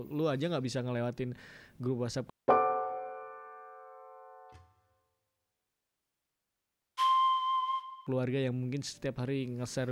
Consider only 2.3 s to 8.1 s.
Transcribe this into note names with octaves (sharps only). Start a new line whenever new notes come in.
A4 C5 F#5 D6
C6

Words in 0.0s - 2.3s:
Lu aja nggak bisa ngelewatin grup WhatsApp